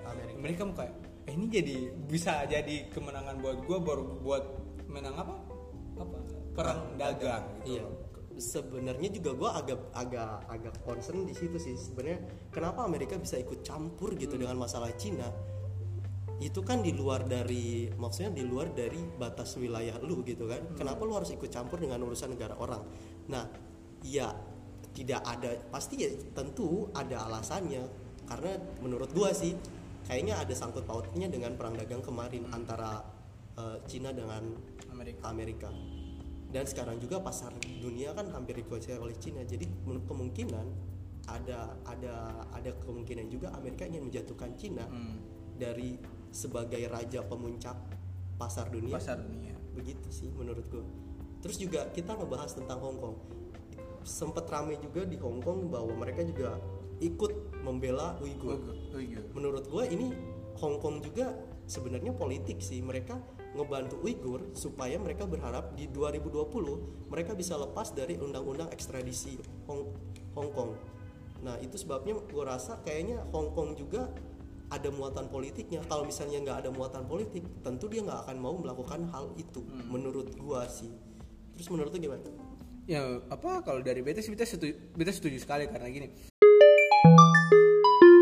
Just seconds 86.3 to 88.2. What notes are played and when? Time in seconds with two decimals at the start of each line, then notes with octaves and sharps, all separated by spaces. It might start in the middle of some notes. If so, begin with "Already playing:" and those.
86.42 G#4
86.61 D5
86.78 D7
86.91 G#5
87.04 E3
87.18 D6
87.34 A6
87.52 G#4
87.84 B5
88.02 F4